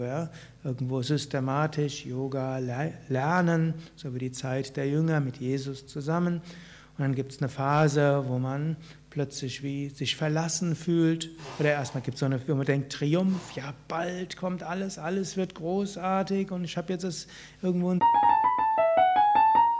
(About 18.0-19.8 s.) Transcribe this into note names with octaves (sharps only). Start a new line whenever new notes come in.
A#5
G#5
A#5
A5
B5
A5
E5
F#5
G#5
A5
A#5